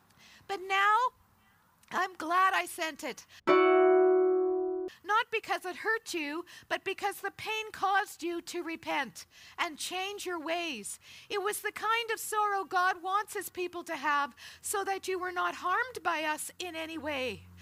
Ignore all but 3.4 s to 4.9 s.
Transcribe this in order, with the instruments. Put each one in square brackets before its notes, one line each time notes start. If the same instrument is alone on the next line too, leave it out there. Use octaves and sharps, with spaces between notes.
[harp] E4 F#4 D5 F#5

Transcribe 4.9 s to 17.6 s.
not because it hurt you, but because the pain caused you to repent and change your ways. It was the kind of sorrow God wants his people to have so that you were not harmed by us in any way.